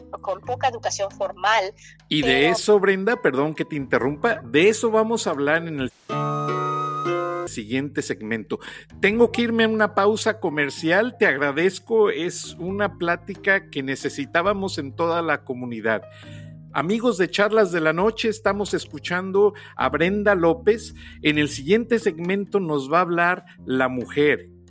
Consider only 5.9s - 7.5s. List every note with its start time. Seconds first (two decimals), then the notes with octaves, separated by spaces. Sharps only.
6.09 D3 A3 D#6
6.48 F#4 A#4 B4
7.05 F4 B4 C5